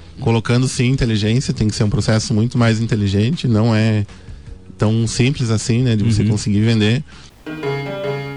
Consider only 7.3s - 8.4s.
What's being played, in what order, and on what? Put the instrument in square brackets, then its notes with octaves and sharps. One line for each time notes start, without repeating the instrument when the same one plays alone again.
[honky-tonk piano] D#3
C#3
G3
C#3